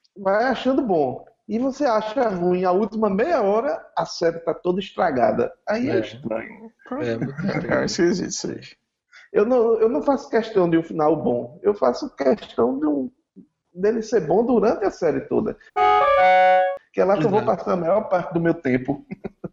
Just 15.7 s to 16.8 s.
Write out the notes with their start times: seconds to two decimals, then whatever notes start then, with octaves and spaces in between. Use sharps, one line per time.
15.77 G#4 F#5
16.01 C#5 D5
16.17 F#5